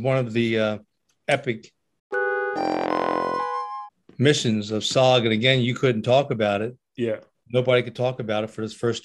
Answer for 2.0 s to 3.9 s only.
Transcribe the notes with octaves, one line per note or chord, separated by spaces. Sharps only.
G4 G#4 B4 F#6
F1 D#4 G5
B4 C6
G#5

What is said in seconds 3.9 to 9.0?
missions of SOG. And again, you couldn't talk about it. Yeah. Nobody could talk about it for this first